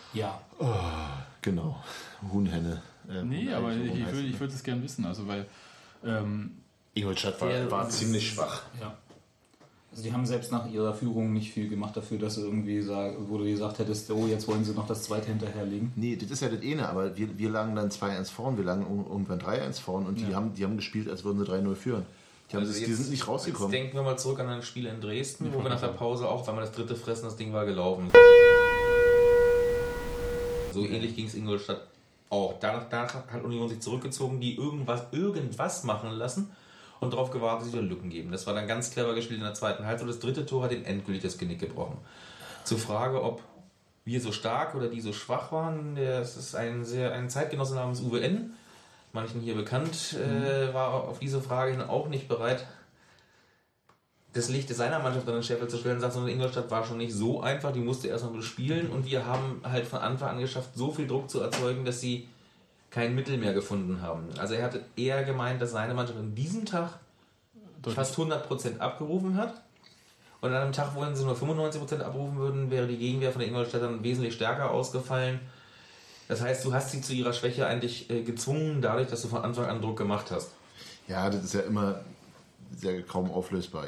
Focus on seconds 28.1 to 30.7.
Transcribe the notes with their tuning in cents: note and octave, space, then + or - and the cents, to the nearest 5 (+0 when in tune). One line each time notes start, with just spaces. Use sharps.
B4 -45